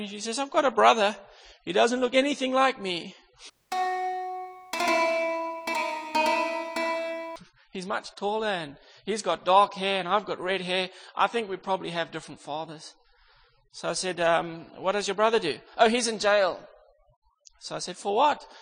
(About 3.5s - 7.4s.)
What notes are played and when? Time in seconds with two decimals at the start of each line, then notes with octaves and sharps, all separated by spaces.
3.72 F#4
4.73 E4
4.80 F4
4.88 E4
5.67 E4
5.75 D#4
6.15 D#4
6.26 E4
6.76 E4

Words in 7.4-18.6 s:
he's much taller and he's got dark hair and I've got red hair. I think we probably have different fathers. So I said, um, What does your brother do? Oh, he's in jail. So I said, For what?